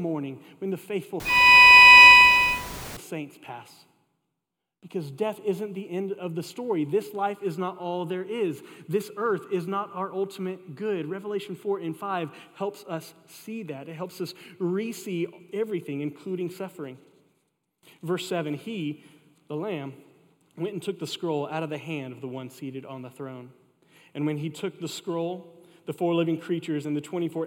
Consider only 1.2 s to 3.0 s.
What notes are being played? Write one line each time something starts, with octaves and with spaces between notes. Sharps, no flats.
B5 D#7